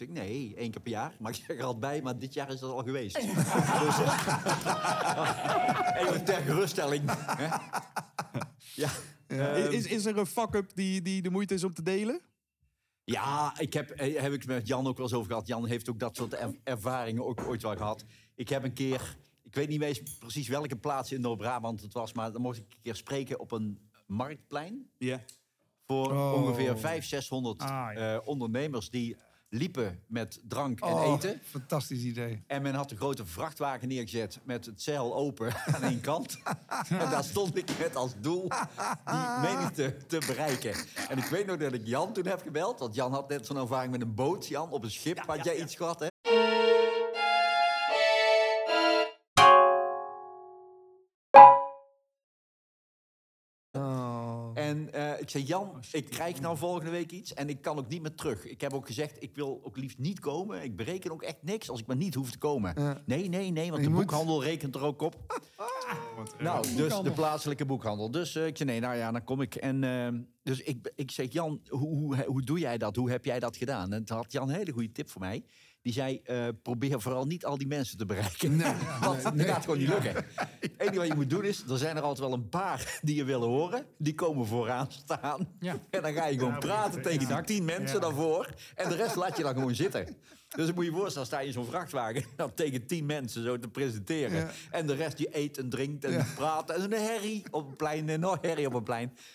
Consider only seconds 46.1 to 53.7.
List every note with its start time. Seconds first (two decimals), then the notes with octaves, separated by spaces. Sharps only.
46.26 A3 A#4
47.17 F5 G#5 A6
47.89 A4 D5 E5 A5 C#7
48.66 E4 A4 D#5 F5 F6
49.37 F#4 G#4 C#5 F5 G5 C6
51.34 C#5 G#5 B5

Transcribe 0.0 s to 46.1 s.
Zeg ik, nee, één keer per jaar. Maar ik zeg er altijd bij, maar dit jaar is dat al geweest. dus, eh, even ter geruststelling. hè. ja. is, is, is er een fuck-up die, die de moeite is om te delen? Ja, ik heb, eh, heb ik met Jan ook wel eens over gehad. Jan heeft ook dat soort er- ervaringen ook ooit wel gehad. Ik heb een keer, ik weet niet eens precies welke plaats in Noord-Brabant het was... maar dan mocht ik een keer spreken op een marktplein... Ja. voor Oh. ongeveer 500, 600 Ah, ja. eh, ondernemers... die liepen met drank en Oh, eten. Fantastisch idee. En men had een grote vrachtwagen neergezet met het zeil open aan één kant. en daar stond ik met als doel die menigte te bereiken. En ik weet nog dat ik Jan toen heb gebeld. Want Jan had net zo'n ervaring met een boot, Jan. Op een schip had jij iets gehad, hè?